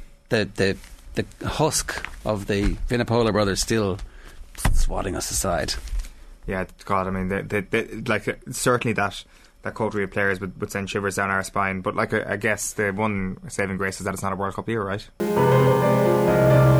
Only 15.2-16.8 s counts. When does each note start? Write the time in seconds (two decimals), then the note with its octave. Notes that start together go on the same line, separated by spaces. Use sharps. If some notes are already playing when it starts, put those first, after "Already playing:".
Already playing: F3 G#3 C5
15.37 C3 B4
15.52 C5
15.60 C3
15.67 C5
15.82 G#3 D5
16.05 F3
16.27 C2 D#5
16.50 C2 D5